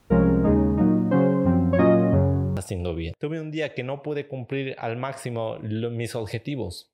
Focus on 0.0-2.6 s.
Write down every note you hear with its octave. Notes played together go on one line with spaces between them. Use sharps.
C2 C3 F3 G#3 C#4 A#4
D#2 C#3 G#3 D#4
A#2 F#3 A#3 D#4
C#3 F#3 C#4 C5
F#2 F3 C4
C#5
A#2 F#3 A#3 C#4 F4 D#5
F#2 C#3 F#3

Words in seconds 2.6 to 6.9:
haciendo bien. Tuve un día que no pude cumplir al máximo mis objetivos.